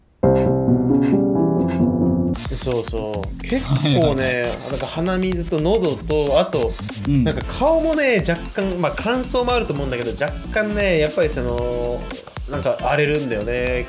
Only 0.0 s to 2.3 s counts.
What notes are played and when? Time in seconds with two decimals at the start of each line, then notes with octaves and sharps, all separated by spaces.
0.23 C2 C5
0.46 C2
0.68 B2
0.90 C#3
1.12 G3
1.35 E3
1.56 F2
1.79 G1
2.01 F2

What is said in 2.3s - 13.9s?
そうそう。結構ねなんか鼻水と喉とあと、うん。なんか顔もね若干まあ乾燥もあると思うんだけど若干ねやっぱりそのなんか荒れるんだよね。